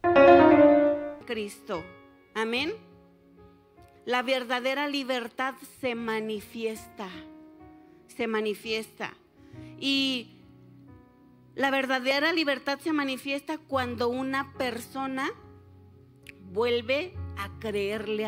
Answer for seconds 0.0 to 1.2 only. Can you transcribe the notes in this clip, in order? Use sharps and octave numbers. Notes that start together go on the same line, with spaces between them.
F4
C#4
F4
D#4
D4